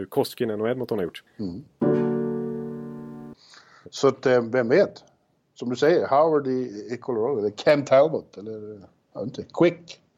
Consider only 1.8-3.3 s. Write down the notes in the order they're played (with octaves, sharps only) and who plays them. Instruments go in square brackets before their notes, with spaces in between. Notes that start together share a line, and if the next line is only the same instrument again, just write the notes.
[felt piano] D3 F#3 A#3 D4